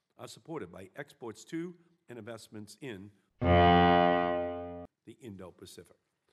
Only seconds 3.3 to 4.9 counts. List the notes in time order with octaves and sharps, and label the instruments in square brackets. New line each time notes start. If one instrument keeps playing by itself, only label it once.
[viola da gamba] F2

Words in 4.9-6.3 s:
the Indo-Pacific.